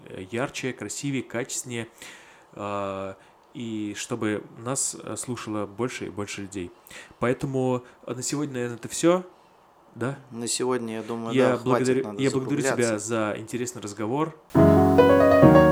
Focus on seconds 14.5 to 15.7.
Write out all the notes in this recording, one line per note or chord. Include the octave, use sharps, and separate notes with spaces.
F#2 E3 G#3 E4
F#4
B4
C#5
D#5
D#5
D#2 D#3 F#3 A#3 C#5
C#5